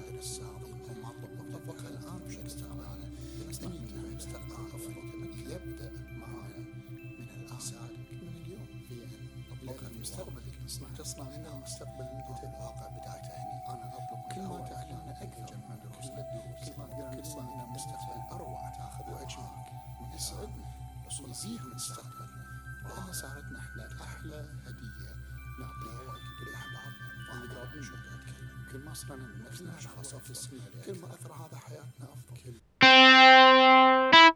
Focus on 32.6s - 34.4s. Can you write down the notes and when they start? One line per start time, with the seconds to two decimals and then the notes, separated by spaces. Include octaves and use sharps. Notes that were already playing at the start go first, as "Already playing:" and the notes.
32.83 C4
34.13 E4